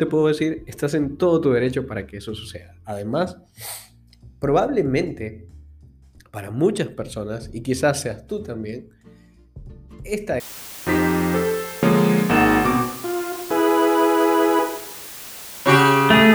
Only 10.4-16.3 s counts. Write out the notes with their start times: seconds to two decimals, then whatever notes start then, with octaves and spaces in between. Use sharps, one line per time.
10.86 F2 F3 D#4 G4 C5 B6
11.34 A4 C5
11.83 D3 F3 G#3 A#3 C#5
12.29 G#1 A#3 D#4 G#4 F#5 E7
12.64 B2 C4 D6
13.04 F4
13.51 E4 G#4 B4
15.66 C#3 F#4 G4
16.10 A3 G#4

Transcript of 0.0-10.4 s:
te puedo decir, estás en todo tu derecho para que eso suceda. Además, probablemente para muchas personas, y quizás seas tú también, esta